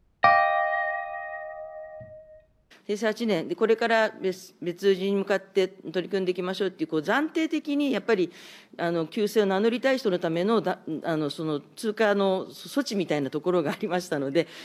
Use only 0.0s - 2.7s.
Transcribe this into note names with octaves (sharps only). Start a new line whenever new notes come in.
D#5 F5 G5 D6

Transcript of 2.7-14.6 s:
平成8年、でこれから別別人に向かって取り組んでいきましょうっていう、こう暫定的にやっぱり あの旧姓を名乗りたい人のためのだあのその通過の措置みたいなところがありましたので、